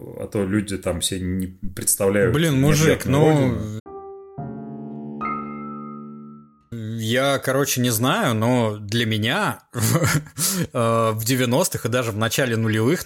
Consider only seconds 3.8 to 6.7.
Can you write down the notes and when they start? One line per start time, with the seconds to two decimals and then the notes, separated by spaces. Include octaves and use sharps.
3.86 G4
4.38 D2 C#3
5.21 D#6 E6 C7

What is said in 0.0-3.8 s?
а то люди там все не представляют. Блин, мужик, ну,